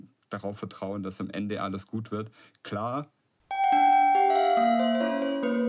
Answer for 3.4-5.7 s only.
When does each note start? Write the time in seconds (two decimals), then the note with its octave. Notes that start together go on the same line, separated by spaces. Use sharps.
3.51 G5
3.64 F#5
3.72 D4 G5
3.93 G5
4.15 G4 F#5
4.30 E5
4.36 F5
4.57 A#3 E5
4.80 C5
4.95 C5
5.00 C#4 E4 C#5
5.22 C5
5.43 A#3 B4